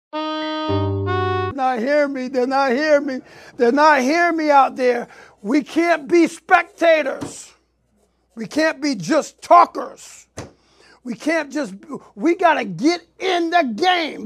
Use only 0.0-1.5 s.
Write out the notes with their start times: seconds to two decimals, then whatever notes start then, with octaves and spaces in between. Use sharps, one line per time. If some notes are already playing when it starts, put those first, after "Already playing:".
0.15 D#4
0.42 B6
0.68 G2
1.08 F#4